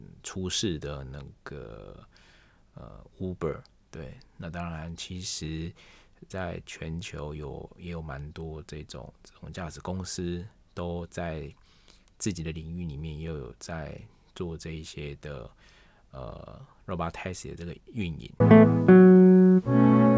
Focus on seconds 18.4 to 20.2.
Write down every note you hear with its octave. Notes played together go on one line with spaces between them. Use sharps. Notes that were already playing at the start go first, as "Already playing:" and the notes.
Already playing: A2 E3 G#3 B3
A3
F#3
B2 A3 C#4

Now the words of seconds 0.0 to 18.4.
出事的那个 呃 Uber，对，那当然其实。在全球有也有蛮多这种这种驾驶公司都在自己的领域里面也有在做这一些的 呃 robot taxi 的这个运营。